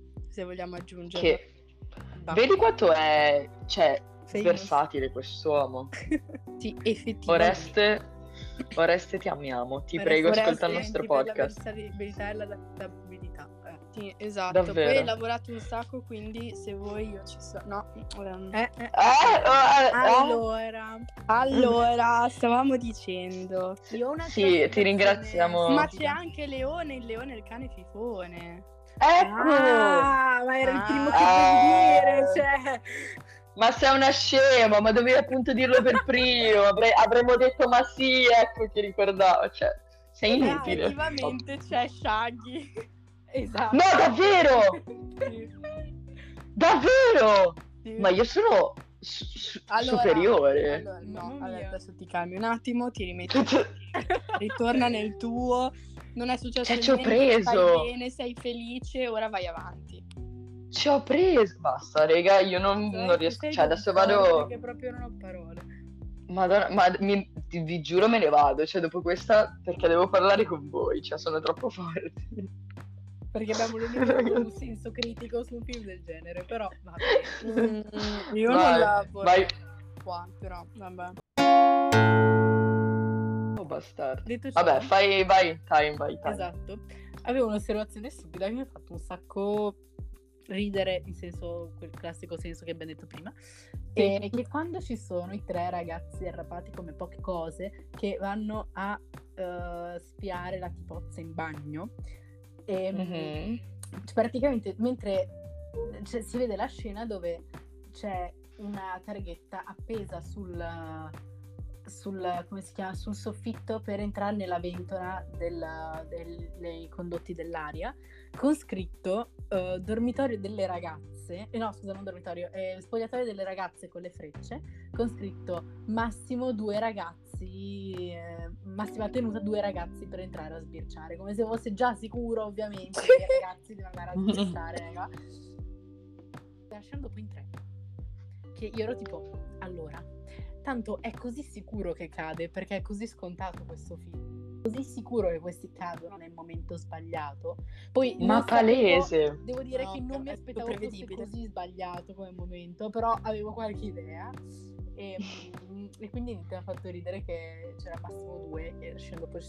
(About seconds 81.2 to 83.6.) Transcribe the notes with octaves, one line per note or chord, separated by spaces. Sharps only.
C#4 F4
A2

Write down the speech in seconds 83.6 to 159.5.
Oh, bastardo. Detto ciò, Vabbè, fai, vai, time, vai, time. esatto. Avevo un'osservazione stupida che mi ha fatto un sacco ridere, in senso, quel classico senso che abbiamo detto prima. E che quando ci sono i tre ragazzi arrapati come poche cose che vanno a eh, spiare la tipozza in bagno, e, Mhm. cioè, praticamente mentre cioè, si vede la scena dove c'è una targhetta appesa sul, sul, come si chiama, sul soffitto per entrare nella ventola del- del- dei condotti dell'aria con scritto eh, dormitorio delle ragazze eh, no scusa non dormitorio eh, spogliatoio delle ragazze con le frecce con scritto massimo due ragazzi eh, massima tenuta due ragazzi per entrare a sbirciare come se fosse già sicuro ovviamente che i ragazzi devono andare a sbirciare raga. Lasciando poi in tre che io ero tipo allora tanto è così sicuro che cade perché è così scontato questo film così sicuro che questi cadono nel momento sbagliato poi Ma non sapevo- palese. Devo dire No, che non mi aspettavo fosse così sbagliato come momento, però avevo qualche idea. E, mm, e quindi mi ha fatto ridere che c'era massimo due e scendo poi ci